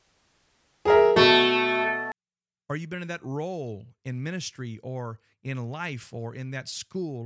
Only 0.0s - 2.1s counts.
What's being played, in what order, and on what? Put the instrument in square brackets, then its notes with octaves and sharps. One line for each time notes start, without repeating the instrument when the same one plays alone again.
[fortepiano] G#4 A#4 E5
[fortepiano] B2 [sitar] A3 [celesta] F#4